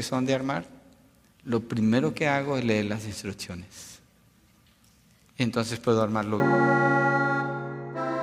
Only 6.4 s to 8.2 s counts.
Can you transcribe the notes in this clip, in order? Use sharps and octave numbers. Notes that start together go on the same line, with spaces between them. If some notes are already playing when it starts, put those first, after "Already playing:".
Already playing: C#3 G3 A#3 C#4 F4
C4 E4